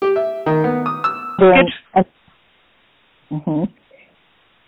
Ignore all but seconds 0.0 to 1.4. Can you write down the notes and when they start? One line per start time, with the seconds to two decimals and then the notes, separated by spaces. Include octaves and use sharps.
0.02 G4
0.16 E5
0.46 D#3
0.64 B3
0.86 D#6
1.04 E6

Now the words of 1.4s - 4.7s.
Good. mm-hmm.